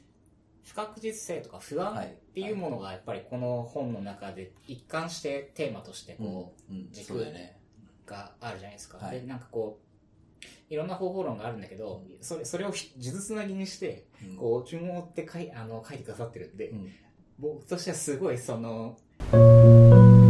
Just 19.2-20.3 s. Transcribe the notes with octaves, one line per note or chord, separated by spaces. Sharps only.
A#2 C#5
A#2
F#3 B4